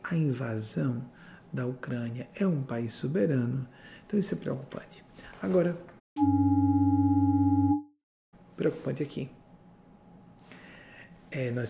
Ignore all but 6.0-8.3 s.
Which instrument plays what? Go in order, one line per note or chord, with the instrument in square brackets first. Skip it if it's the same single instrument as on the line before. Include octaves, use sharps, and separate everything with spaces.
[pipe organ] G2 C#4